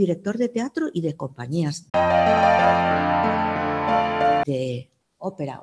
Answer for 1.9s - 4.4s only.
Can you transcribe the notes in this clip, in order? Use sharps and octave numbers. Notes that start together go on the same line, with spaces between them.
F2 D#5 G5
D5 F5
A3 D#5 G5
G5
D5 F5
F2 D5 F5
D3
A3
D3
A3 D5 F5
D3 D5 F5